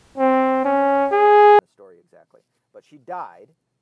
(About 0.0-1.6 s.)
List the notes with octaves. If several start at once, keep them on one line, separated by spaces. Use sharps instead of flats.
C4
C#4
G#4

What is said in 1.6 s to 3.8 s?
the story exactly, but she died.